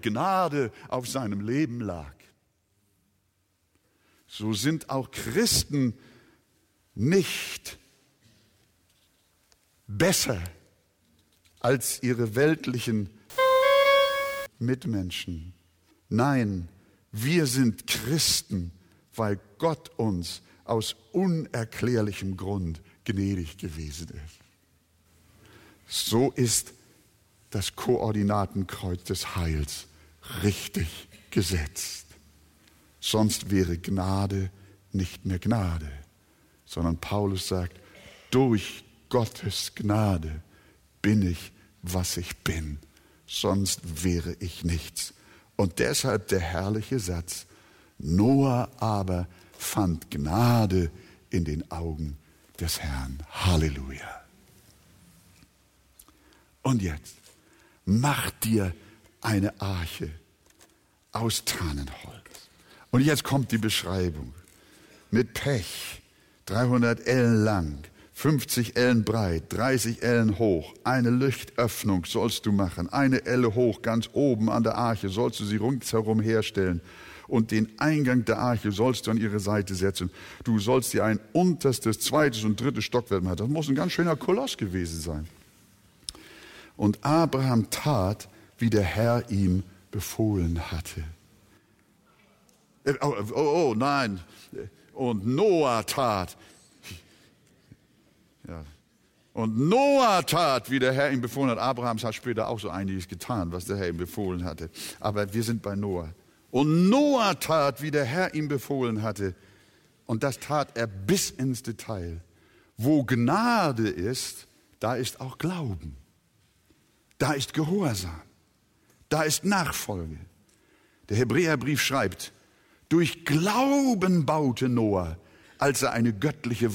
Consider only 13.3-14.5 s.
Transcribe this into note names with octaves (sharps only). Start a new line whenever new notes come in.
C5
C#5
C#5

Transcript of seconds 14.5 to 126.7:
Mitmenschen. Nein, wir sind Christen, weil Gott uns aus unerklärlichem Grund gnädig gewesen ist. So ist das Koordinatenkreuz des Heils richtig gesetzt. sonst wäre Gnade nicht mehr Gnade, sondern Paulus sagt, durch Gottes Gnade bin ich, was ich bin, sonst wäre ich nichts. Und deshalb der herrliche Satz, Noah aber fand Gnade in den Augen des Herrn. Halleluja. Und jetzt, mach dir eine Arche aus Tannenholz. Und jetzt kommt die Beschreibung. Mit Pech, 300 Ellen lang, 50 Ellen breit, 30 Ellen hoch, eine Lichtöffnung sollst du machen, eine Elle hoch, ganz oben an der Arche sollst du sie rundherum herstellen und den Eingang der Arche sollst du an ihre Seite setzen. Du sollst dir ein unterstes, zweites und drittes Stockwerk machen. Das muss ein ganz schöner Koloss gewesen sein. Und Abraham tat, wie der Herr ihm befohlen hatte. Oh, oh, oh nein. Und Noah tat. Ja. Und Noah tat, wie der Herr ihm befohlen hat. Abrahams hat später auch so einiges getan, was der Herr ihm befohlen hatte. Aber wir sind bei Noah. Und Noah tat, wie der Herr ihm befohlen hatte. Und das tat er bis ins Detail. Wo Gnade ist, da ist auch Glauben. Da ist Gehorsam. Da ist Nachfolge. Der Hebräerbrief schreibt, durch Glauben baute Noah, als er eine göttliche